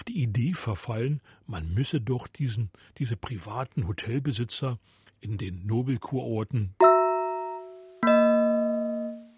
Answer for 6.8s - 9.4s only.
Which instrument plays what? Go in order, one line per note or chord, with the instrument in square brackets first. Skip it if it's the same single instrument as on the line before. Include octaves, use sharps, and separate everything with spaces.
[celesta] F#4 E5 E6 [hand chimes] A#5
[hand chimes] A#3 D#5